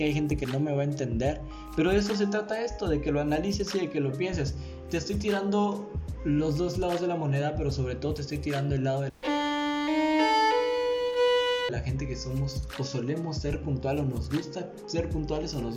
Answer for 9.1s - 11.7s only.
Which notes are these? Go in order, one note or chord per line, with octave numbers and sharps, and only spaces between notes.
D4
D#4
A4
B4
B4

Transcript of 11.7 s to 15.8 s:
la gente que somos o solemos ser puntual o nos gusta ser puntuales o nos